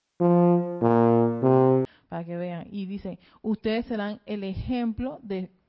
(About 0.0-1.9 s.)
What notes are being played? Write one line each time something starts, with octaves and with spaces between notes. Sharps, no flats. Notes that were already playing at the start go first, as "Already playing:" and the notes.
F3
A#2
C3